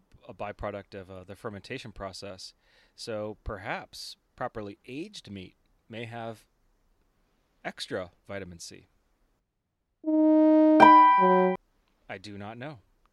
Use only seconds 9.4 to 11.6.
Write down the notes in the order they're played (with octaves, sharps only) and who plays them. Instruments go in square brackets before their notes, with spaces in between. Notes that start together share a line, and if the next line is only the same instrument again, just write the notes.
[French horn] D#4
[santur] G5 B5
[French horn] F#3